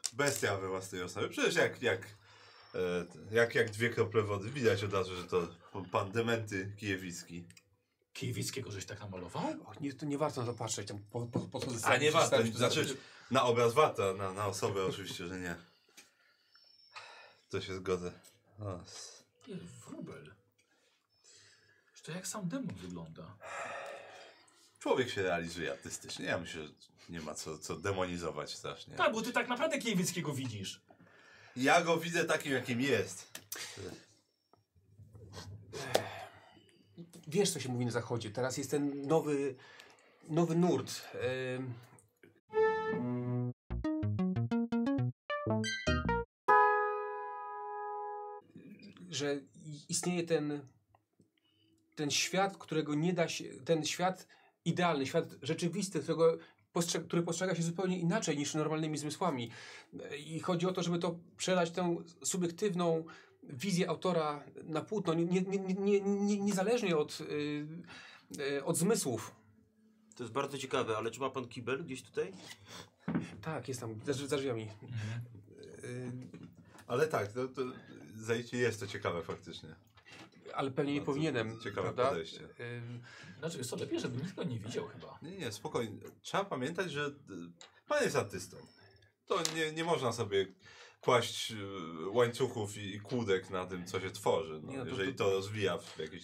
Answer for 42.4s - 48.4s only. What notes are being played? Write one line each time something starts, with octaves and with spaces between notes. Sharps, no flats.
A4
B2
A#1
D#4
G#2
F#3
A#2
A#3
A#3
C#4
B2
D5
A2 A3
G6 B6 C7
D#2 B2 D#5 F6 G6
A#1 A#4
G#4 B4